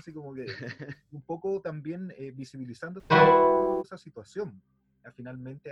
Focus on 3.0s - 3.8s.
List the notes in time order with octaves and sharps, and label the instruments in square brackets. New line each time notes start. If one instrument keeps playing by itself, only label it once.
[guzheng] G3 E4 F#4 B4 C5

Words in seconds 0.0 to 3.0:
Así como que un poco también eh, visibilizando